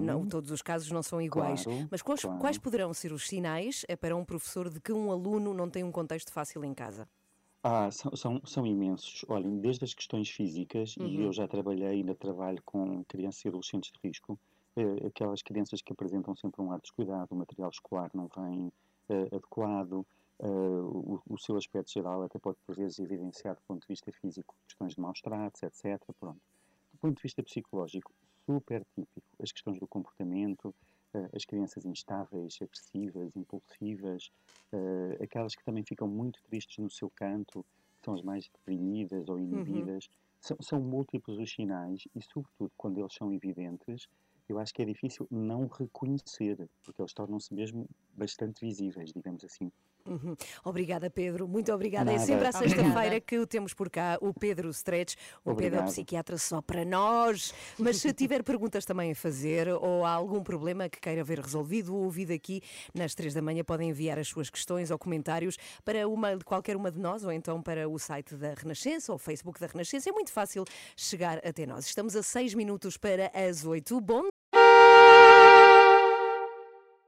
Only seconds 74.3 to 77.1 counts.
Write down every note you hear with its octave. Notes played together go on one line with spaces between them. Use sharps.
G4 A#4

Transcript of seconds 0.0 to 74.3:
Não, todos os casos não são iguais. Claro, Mas quais, claro. quais poderão ser os sinais eh, para um professor de que um aluno não tem um contexto fácil em casa? Ah, são, são, são imensos. Olhem, desde as questões físicas, e Uhum. eu já trabalhei e ainda trabalho com crianças e adolescentes de risco, eh, aquelas crianças que apresentam sempre um ar descuidado, o material escolar não vem eh, adequado, eh, o, o seu aspecto geral até pode por vezes evidenciar do ponto de vista físico questões de maus tratos, etc. Pronto. Do ponto de vista psicológico, super típico, as questões do comportamento, eh, as crianças instáveis, agressivas, impulsivas, aquelas que também ficam muito tristes no seu canto, que são as mais deprimidas ou inibidas. São, são múltiplos os sinais e, sobretudo, quando eles são evidentes, eu acho que é difícil não reconhecer, porque eles tornam-se mesmo bastante visíveis, digamos assim. Uhum. Obrigada, Pedro. Muito obrigada. É Nada. sempre à sexta-feira que o temos por cá, o Pedro Stretch, um Obrigado. pedopsiquiatra só para nós. Mas se tiver perguntas também a fazer ou há algum problema que queira ver resolvido ou ouvido aqui nas três da manhã, podem enviar as suas questões ou comentários para uma, qualquer uma de nós ou então para o site da Renascença ou o Facebook da Renascença. É muito fácil chegar até nós. Estamos a seis minutos para as oito. Bom